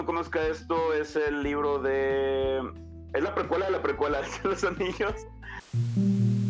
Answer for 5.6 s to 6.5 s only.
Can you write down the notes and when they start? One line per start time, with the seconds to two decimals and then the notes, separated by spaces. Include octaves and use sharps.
5.74 A#2
5.97 G3
6.19 A#2